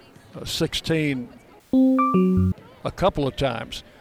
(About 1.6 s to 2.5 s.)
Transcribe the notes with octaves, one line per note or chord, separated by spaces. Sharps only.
C4
D6
F#3
F#2